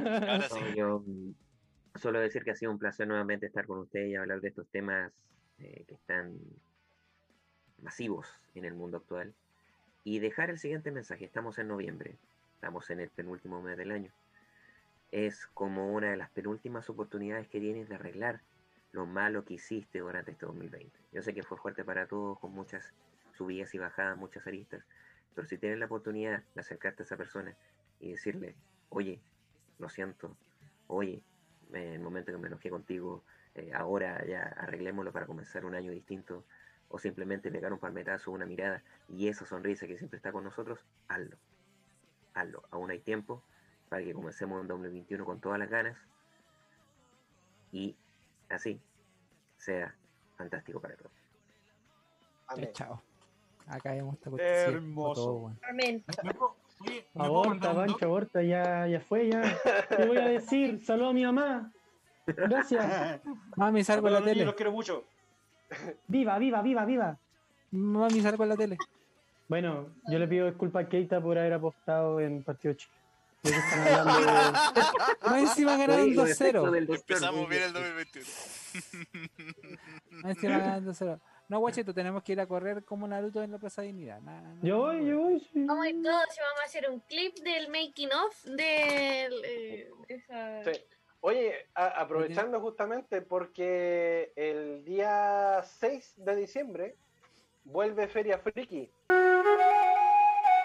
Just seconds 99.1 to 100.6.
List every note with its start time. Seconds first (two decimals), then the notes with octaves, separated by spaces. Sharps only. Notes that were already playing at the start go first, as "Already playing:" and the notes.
Already playing: F#4
99.44 G#4
99.58 F#5
99.70 G#5
99.83 F#5
99.96 G#5
100.43 G#5
100.47 F#5